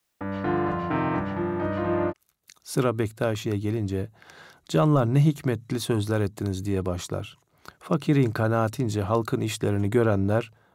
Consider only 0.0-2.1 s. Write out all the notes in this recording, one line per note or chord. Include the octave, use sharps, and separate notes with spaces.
G2
D3 F3 F4
F2 F4
C3 D#3
G2
F3
G2 D#4
F4
F3 D#4
D4